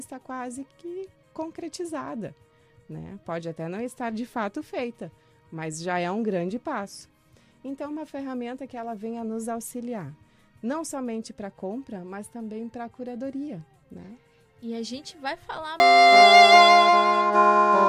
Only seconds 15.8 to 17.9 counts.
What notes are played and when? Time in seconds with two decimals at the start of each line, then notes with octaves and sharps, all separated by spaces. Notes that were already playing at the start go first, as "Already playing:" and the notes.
Already playing: C4 G4 F5
16.12 G#3
16.52 F4
16.92 G#3
17.33 F4
17.73 G3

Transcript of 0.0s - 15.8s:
estar quase que concretizada. Né? Pode até não estar de fato feita, mas já é um grande passo. Então, uma ferramenta que ela venha nos auxiliar, não somente para compra, mas também para curadoria. Né? E a gente vai falar